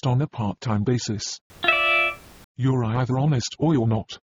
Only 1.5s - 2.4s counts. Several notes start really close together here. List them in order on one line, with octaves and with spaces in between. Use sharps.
F4 E5 D5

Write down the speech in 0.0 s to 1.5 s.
on a part-time basis.